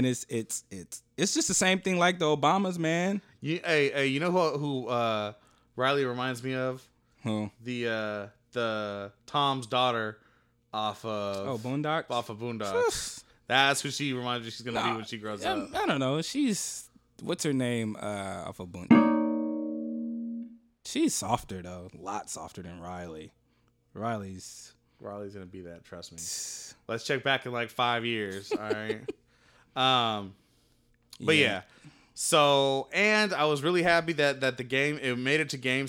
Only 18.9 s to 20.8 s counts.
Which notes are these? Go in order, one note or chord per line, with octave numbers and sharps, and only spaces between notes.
A#3 D#4 C#5 D5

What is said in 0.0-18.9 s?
It's it's it's it's just the same thing like the Obamas, man. You, hey, hey, you know who who uh, Riley reminds me of? Huh. The uh, the Tom's daughter off of Oh, Boondocks. off of Boondocks. That's who she reminds me she's gonna be when she grows I, up. I don't know. She's what's her name? Uh, off of Boone.